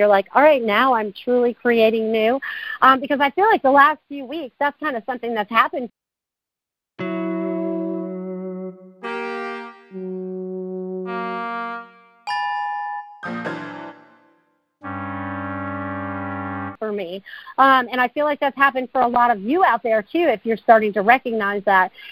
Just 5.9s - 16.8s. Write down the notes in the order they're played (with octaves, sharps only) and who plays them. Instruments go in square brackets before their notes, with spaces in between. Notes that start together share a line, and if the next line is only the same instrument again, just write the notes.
[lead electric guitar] F#3 [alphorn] E4
[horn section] A#3 G4
[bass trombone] F#3
[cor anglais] A#3
[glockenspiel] G#5 B5 A6
[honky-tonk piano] A#1 A#2 F3 D#6 G6
E3 F#3 D4 C5 F6 G#6
[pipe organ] G2 G3 C#4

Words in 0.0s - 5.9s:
you're like, all right, now I'm truly creating new. Um, because I feel like the last few weeks, that's kind of something that's happened